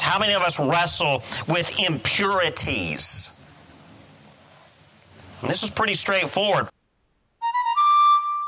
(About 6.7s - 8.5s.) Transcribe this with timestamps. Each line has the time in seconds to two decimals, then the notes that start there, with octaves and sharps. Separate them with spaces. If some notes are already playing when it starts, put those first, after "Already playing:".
7.42 A#5
7.53 B5
7.65 A#5
7.76 D6